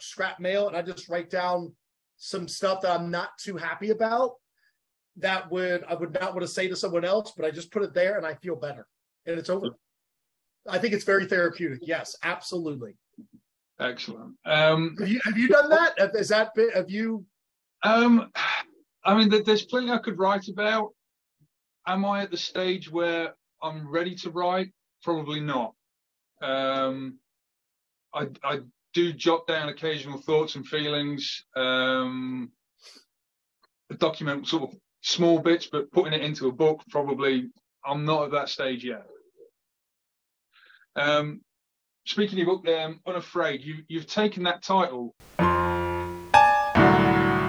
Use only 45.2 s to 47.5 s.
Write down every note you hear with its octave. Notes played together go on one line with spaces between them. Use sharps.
F2 F3 C6
D5 G#5 A5
C2 A2 D3 F#3